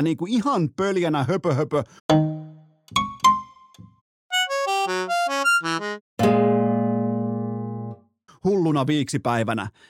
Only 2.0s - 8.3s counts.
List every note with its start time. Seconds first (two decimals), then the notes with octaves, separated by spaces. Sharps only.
2.10 D#3
2.96 C#6
3.25 C6
4.32 F#5
4.49 C#5
4.67 G4
4.87 F#3
5.09 F5
5.28 C#4
5.45 F6
5.63 E3
5.80 G#3
6.19 A#2 G#3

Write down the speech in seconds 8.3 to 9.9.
hulluna viiksipäivänä.